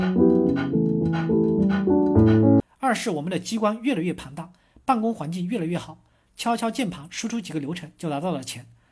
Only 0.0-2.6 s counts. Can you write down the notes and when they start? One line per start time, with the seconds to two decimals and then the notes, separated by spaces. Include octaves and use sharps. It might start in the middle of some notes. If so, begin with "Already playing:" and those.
Already playing: F#3
0.16 B3 E4 G4
0.44 C#3
0.72 E3 A3
1.01 E3
1.29 A3 E4 G4
1.58 G3
1.87 D4 F#4
2.15 A2
2.43 C#4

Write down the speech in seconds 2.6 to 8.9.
二是我们的机关越来越庞大，办公环境越来越好，敲敲键盘输出几个流程就拿到了钱，